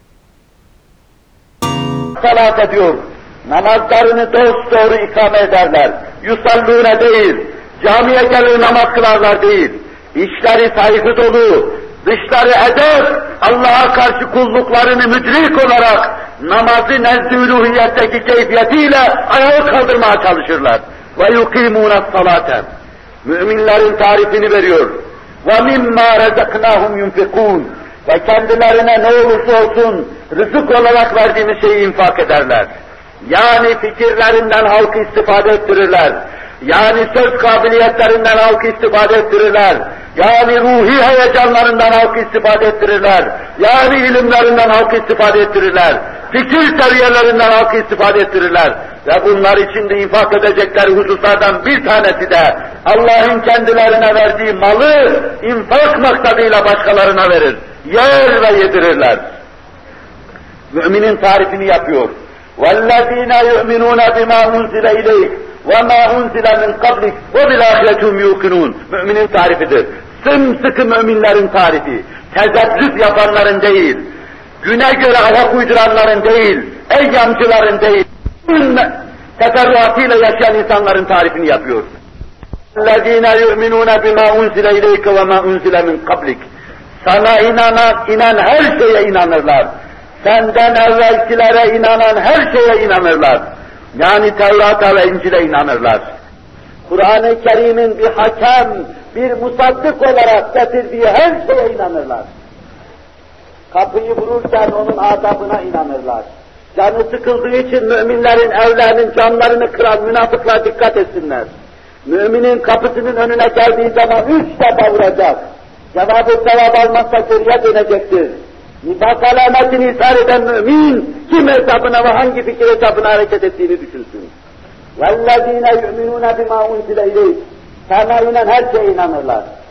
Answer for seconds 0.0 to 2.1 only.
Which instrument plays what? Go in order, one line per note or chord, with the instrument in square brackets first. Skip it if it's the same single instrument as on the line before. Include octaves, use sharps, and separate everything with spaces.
[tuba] E2 [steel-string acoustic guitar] C#3 A#5 [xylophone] D6